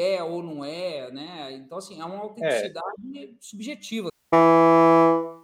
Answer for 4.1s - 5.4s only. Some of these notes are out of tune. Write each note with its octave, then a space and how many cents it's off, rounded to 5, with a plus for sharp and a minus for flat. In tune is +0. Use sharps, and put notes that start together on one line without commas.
E3 +5